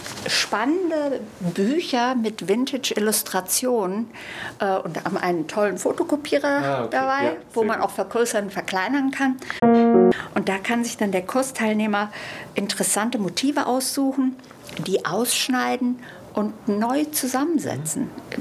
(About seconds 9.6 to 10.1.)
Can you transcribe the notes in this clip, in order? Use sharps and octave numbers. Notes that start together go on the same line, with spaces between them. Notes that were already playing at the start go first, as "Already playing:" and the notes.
A#3
F#3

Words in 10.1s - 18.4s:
Und da kann sich dann der Kursteilnehmer interessante Motive aussuchen, die ausschneiden und neu zusammensetzen.